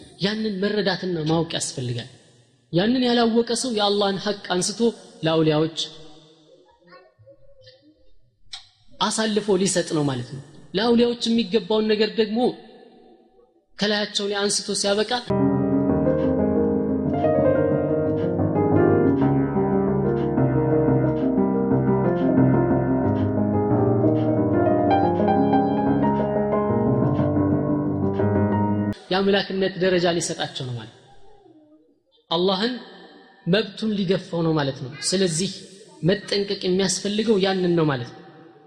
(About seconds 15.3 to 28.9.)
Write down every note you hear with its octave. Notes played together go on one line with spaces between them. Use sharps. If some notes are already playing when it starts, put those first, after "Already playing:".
Already playing: F1 G3 D#5
C#3
C#3
C#3
D#2
D#3 C5
F2
G#3
D#3
F2
F2
G1
F5
D#3 D#5
G1 C#5
C5
D#3 A#4
G1
D#3
G#1
F3
G#1
G2 G#4
G#1 F4
G4
A#3
C#3
C#2
C#3
G3
G3
C#2
A#3 F4
D#3
C2
D#3
D#3
C2
A#3 D#4
C3
G3
A#3
C2
G3
F3 F4
C3
D#4
C2
C2 F4
C2
C3
G#2
G#2
G#3
G#2 G#4
A#1
G4
A#1
D#3 D#4
A#3
D#4
G2
G2 F4
F5
D#5
G2
F5
G2 G5
F3 G#5
G#3
G5
C#3
C#3 G5
G#3
G#5
C#2
G#3 A#5
G#3
G#3
G#3 C6
A#2
C2
G1
G1
G2
G1
G2
G2
G3
G#2
G#2
G#2 A#5